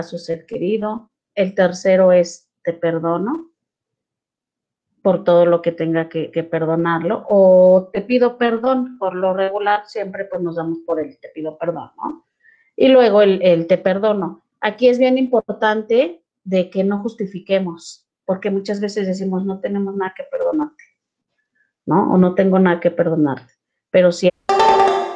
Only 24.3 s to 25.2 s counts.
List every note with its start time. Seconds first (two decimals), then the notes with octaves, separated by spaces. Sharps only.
24.49 G4
24.59 A4
24.68 G4
24.80 G4
24.88 F4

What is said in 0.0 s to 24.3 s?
su ser querido. El tercero es te perdono por todo lo que tenga que, perdonarlo o te pido perdón, por lo regular siempre pues nos damos por el te pido perdón, ¿no? Y luego el, el te perdono. Aquí es bien importante de que no justifiquemos, porque muchas veces decimos, no tenemos nada que perdonarte, ¿no? O no tengo nada que perdonarte, pero sí